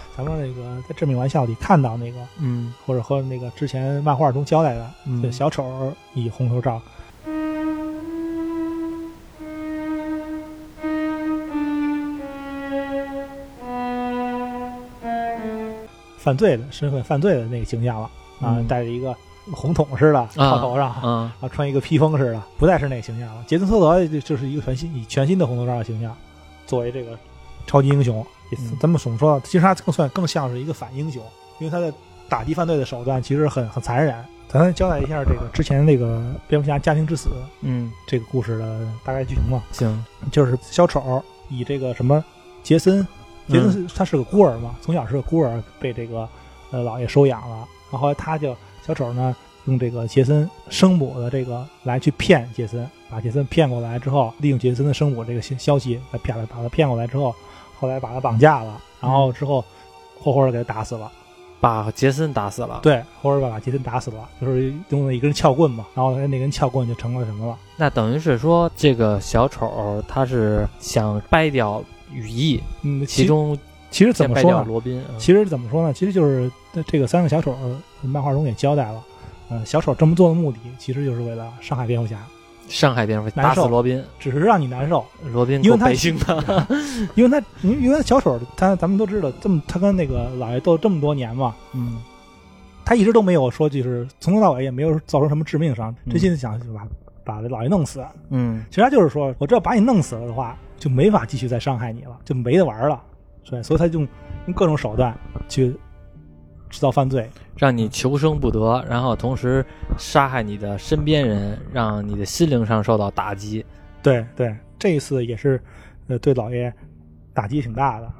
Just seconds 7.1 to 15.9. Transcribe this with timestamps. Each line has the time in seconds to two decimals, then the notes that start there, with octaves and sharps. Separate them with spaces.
7.25 D#4
7.96 E4
9.38 D#4
10.79 D#4
11.50 D4
12.20 C#4
13.61 B3
15.03 A#3
15.38 A3